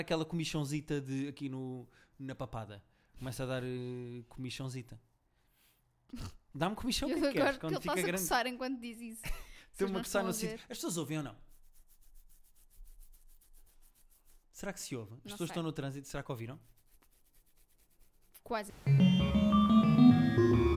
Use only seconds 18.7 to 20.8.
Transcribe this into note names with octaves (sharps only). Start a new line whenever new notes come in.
C#3
F#3
D2
G#3
D6
A3
D#3
B3
A2
F4
D2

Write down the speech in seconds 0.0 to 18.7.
aquela comichãozita de, aqui no, na papada. Começa a dar eh, comichãozita. Dá-me comichão Eu que queres, gosto que quando ele fica a grande. coçar enquanto diz isso. Estou-me a coçar no sítio. As pessoas ouvem ou não? Será que se ouve? As Não pessoas sei. estão no trânsito, será que ouviram? Quais?